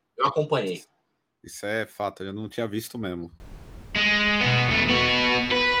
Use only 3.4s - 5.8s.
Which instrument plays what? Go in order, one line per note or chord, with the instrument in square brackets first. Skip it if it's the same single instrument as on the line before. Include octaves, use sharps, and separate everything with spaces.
[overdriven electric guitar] G#3
B2 B3
E2 A3
B3 F#4
B4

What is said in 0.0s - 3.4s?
Eu acompanhei. Isso é fato, eu não tinha visto mesmo.